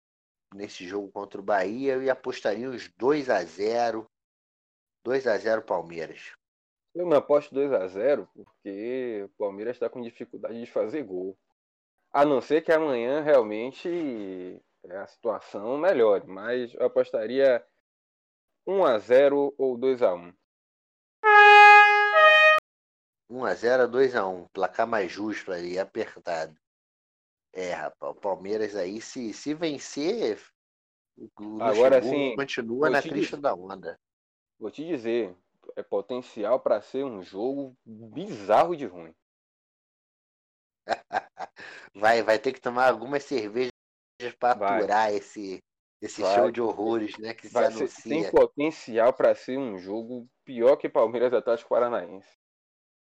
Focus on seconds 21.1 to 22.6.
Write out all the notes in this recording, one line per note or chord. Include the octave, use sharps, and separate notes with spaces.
G#4
D#5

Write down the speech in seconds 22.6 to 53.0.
1x0 2x1. Placar mais justo ali, apertado. É, rapaz, o Palmeiras aí, se, se vencer, o Agora sim, continua na crista da onda. Vou te dizer, é potencial para ser um jogo bizarro de ruim. vai, vai ter que tomar algumas cervejas para aturar esse, esse show de horrores, né? Que vai se anuncia. Ser, tem potencial para ser um jogo pior que Palmeiras Atlético Paranaense.